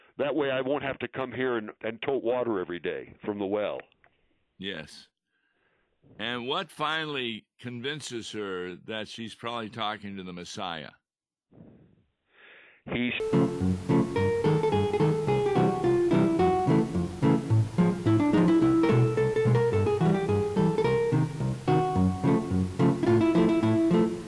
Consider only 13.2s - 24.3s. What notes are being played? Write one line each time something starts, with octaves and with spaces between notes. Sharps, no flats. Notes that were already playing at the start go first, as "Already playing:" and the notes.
Already playing: A4
C#3 F3 A3
F#2
C#3 F3 A3
G2 A#4
D#3 G#3 A4
A4
G2 G#4
G#4
D#3 G#3 A4
C2 G#4
G4
C3 E3 G3 F#4
C2 F4
C3 E3 G3 E4
F2 F#4
C#3 E3 A3
F2
C#3 E3 A3
A2
F3 G#3
A2 E4
D4
F3 G#3 D#4
E4
C2 E4
A#4
B2 G#3 A4
C2 A4
A4
B2 G#3
A#4
G2 A4
G#4
E3 G3 F#4
G4
G2 G#4
E3 G3 A4
A4
C2 A#4
C3 D#3
C2
C3 D#3 F#4
F#2
C#3 F3 A3
F#2
C#3 F3 A3
E4
A2 F4
E4
F3 A3 E4
E4
A2 E4
F3 A3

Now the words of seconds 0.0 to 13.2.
That way I won't have to come here and, and tote water every day from the well. Yes. And what finally convinces her that she's probably talking to the Messiah? He